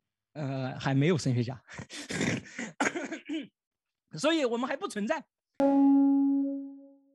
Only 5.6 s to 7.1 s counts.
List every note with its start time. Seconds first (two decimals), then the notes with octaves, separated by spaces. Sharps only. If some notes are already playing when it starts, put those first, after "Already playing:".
Already playing: C#4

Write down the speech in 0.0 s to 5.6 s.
呃，还没有神学家，所以我们还不存在。